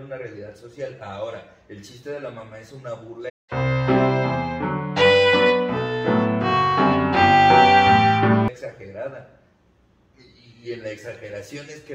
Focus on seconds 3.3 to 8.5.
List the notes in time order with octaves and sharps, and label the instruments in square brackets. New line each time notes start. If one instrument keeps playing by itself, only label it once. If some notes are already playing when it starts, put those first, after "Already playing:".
[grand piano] C2 [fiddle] C5
[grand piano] C3 G3 C4 E4
E2
D3 F#3
[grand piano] G2 [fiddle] B4
[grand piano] F#3 B3 D4
[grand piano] B1 [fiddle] A4
[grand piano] A2 F#3 B3 E4
[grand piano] F#1 [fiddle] F#4
[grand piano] F#2 D3 G3 C4
[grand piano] G1 [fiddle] G4
[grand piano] F#2 F#3 B3
A1
A2 G3 D4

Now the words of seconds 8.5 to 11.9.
exagerada. Y, y en la exageración es que